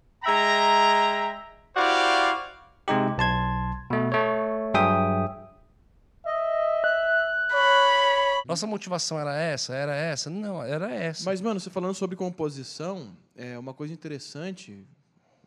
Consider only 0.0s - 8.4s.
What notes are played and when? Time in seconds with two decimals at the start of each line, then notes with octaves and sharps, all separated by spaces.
0.24 G#3 E5 G5 A#5
1.76 E4 F#4 G4 C5 D5 F5
2.88 C3 G#3 D#4 G4
3.18 B1 A5 C6 G#6
3.90 B2 A3
4.12 A3 C#5
4.74 G2 F#3 G#4 E5 G5 D#6
6.26 D#5 E5
6.84 F#6
7.54 C#5 B5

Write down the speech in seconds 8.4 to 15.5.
Nossa motivação era essa? Era essa? Não, era essa. Mas, mano, você falando sobre composição, é uma coisa interessante.